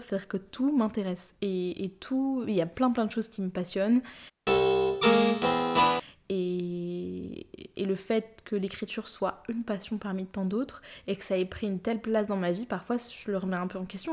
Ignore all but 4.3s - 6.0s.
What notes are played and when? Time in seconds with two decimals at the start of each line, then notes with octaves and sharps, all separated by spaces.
4.47 C2 A4 C#6
5.01 G#3 A#3 A4 A#4 C#6 D6
5.42 E2 C4 C6
5.75 E3 B3 D4